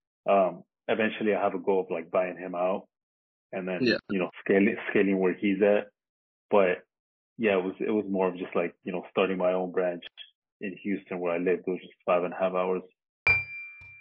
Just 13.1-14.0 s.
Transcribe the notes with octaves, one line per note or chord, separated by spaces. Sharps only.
D7